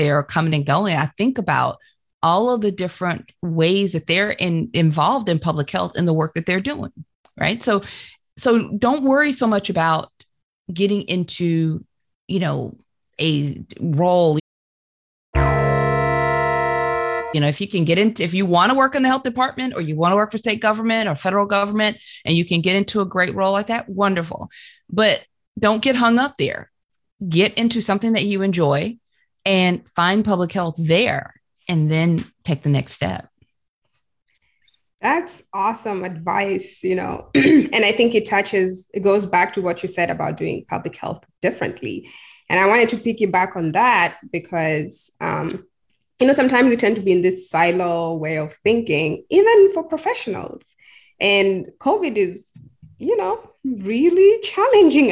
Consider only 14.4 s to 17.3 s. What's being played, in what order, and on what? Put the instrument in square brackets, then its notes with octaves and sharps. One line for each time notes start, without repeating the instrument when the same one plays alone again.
[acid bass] C#2 [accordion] F4 A#4 E5